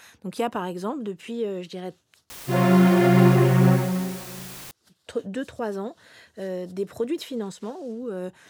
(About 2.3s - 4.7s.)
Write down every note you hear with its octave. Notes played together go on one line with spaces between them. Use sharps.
C3 F#3 F4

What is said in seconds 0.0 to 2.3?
Donc il y a par exemple depuis, euh, je dirais,